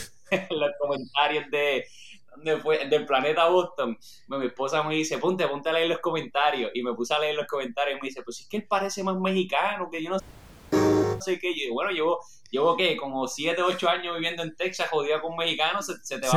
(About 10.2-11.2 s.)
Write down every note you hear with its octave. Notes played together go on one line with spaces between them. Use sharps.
G#2 D#3 F#3 D#4 G4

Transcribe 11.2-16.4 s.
sé qué, y yo, bueno, llevo, llevo ¿qué? como 7, 8 años viviendo en Texas, jodido con mexicanos, se, se te va Se